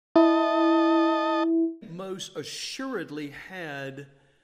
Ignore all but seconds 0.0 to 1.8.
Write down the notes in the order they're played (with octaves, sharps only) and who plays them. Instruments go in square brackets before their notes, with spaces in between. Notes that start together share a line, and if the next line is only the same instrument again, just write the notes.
[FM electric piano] E4 [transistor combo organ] D#5 A5